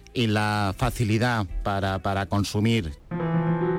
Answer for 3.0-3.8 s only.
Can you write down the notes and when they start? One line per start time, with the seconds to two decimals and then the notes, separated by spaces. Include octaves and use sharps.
3.11 F3
3.20 E3
3.34 F3
3.47 F3
3.61 F#3